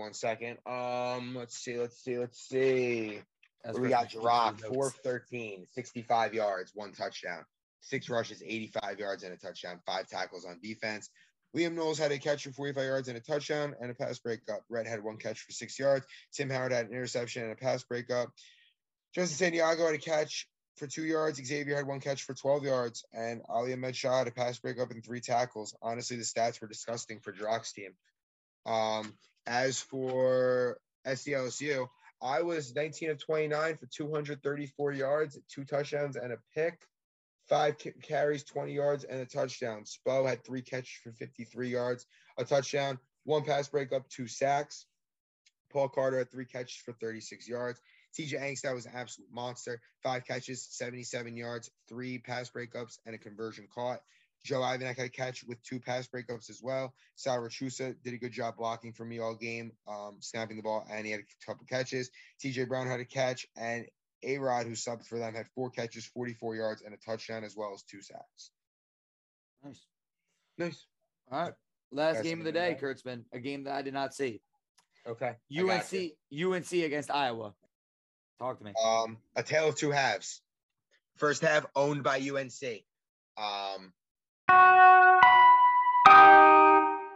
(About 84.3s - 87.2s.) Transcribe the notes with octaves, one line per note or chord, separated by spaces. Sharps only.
F#4
B5
D#4 G4 G5 D#6